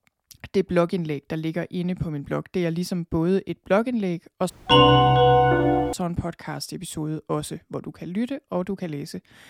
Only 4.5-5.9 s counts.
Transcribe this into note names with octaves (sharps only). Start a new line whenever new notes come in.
C2 C3 D4 B4 F#5 A#5 C6 F#7
B4
D4 F4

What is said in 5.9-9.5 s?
så en podcast episode også, hvor du kan lytte og du kan læse.